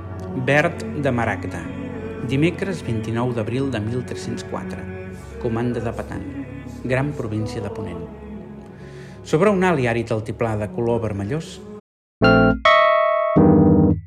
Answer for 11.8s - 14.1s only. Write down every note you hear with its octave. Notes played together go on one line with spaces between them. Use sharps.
A#1 A3 C4 F6
D#5 E5 C#6
E2 G2 D#3